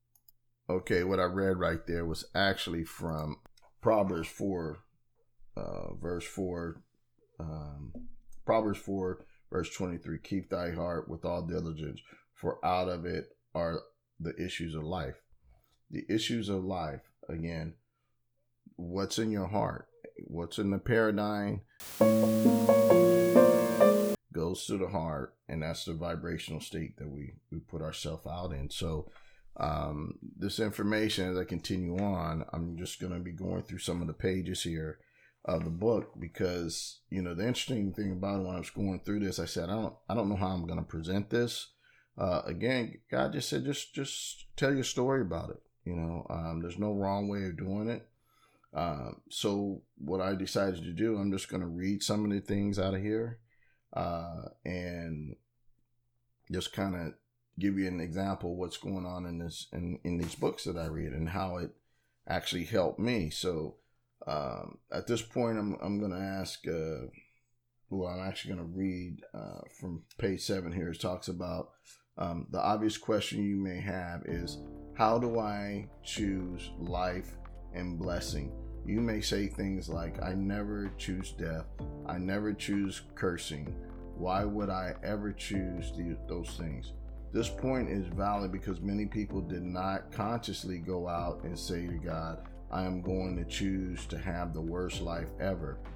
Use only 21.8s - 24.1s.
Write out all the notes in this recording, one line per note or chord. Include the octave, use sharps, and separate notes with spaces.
A2 C#5
C#5
A#3
C#5
F3 C#5
A#3 C5 D5
G#3 C5 D5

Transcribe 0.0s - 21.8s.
Okay, what I read right there was actually from Proverbs 4 uh, verse 4, um, Proverbs 4, verse 23 Keep thy heart with all diligence, for out of it are the issues of life. The issues of life, again, what's in your heart, what's in the paradigm